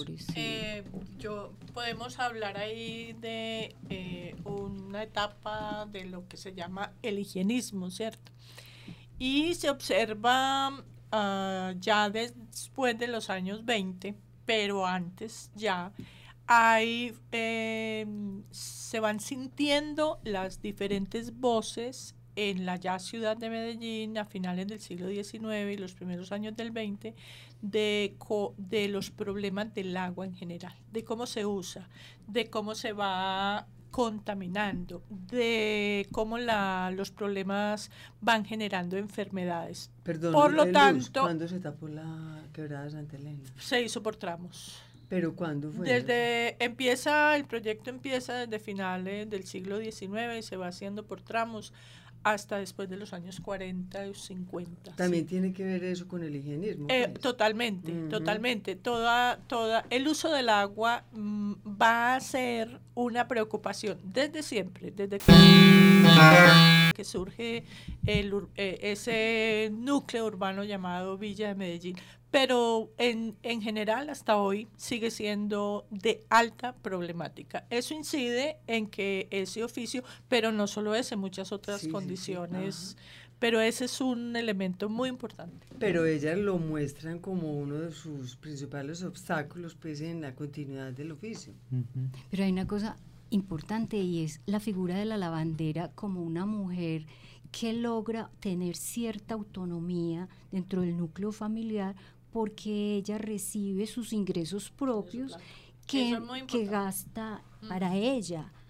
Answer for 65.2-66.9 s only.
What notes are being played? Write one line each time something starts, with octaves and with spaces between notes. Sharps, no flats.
E3 F3 G3
E3
D#3
F3
E3